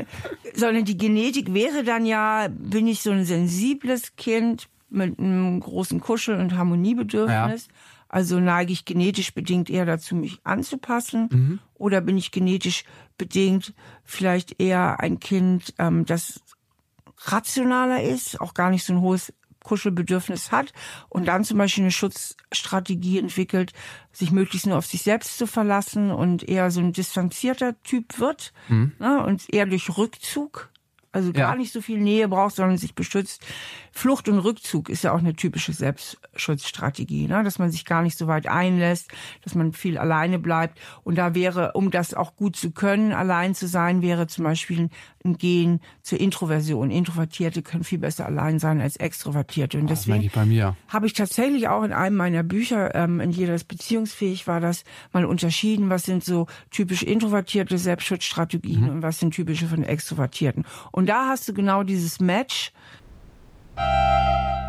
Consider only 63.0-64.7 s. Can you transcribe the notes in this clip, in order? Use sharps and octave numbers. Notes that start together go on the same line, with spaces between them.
C2 E5 F5 G5